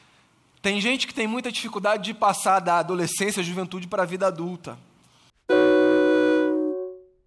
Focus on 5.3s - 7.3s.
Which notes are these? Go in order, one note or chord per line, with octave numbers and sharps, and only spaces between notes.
D#4 F#4 B4 C#5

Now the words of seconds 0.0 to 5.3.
Tem gente que tem muita dificuldade de passar da adolescência, juventude para a vida adulta.